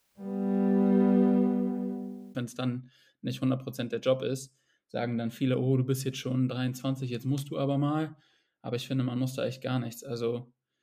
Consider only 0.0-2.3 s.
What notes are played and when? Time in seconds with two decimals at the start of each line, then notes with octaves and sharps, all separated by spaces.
0.20 G3 B3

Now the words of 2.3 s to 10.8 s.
wenn es dann nicht 100% der Job ist. Sagen dann viele, oh, du bist jetzt schon 23, jetzt musst du aber mal. Aber ich finde, man muss da echt gar nichts. Also,